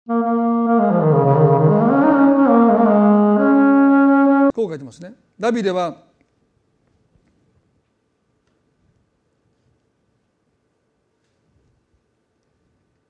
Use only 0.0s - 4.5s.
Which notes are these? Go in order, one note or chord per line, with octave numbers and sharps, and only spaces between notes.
A#3
A#3
A#3
G#3
F3
D#3
C#3
C#3
D#3
C#3
D#3
G#3
A#3
C#4
D#4
C#4
C#4
A#3
G#3
A#3
G#3
C#4
C#4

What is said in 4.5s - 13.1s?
こう書いてますね。ダビデは